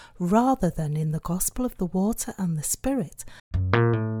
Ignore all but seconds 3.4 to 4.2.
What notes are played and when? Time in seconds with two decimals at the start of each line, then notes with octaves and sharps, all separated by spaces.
3.54 F#2
3.73 A#2
3.93 A2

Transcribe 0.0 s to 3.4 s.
rather than in the gospel of the water and the Spirit,